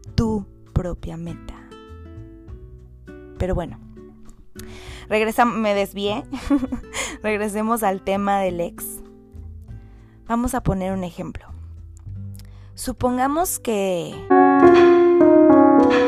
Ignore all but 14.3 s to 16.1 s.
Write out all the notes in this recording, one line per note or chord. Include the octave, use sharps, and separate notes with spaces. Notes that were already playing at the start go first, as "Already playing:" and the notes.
Already playing: C#4 F#4
F4
D#4
C#4
B3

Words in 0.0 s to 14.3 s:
tu propia meta. Pero bueno, regresa, me desvié. Regresemos al tema del ex. Vamos a poner un ejemplo. Supongamos que